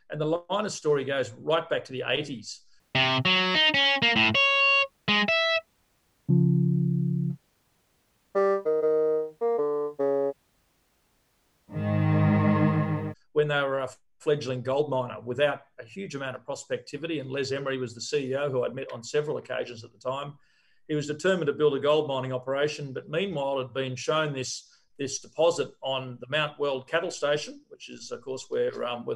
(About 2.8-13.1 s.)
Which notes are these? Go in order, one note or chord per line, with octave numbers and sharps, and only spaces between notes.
C3
F#3
D#4
C#4
A#3
A2
C#5
G#3
E5
C#3 F3
G3
D#3
D#3
A#3
D3
C#3
G#2 D#3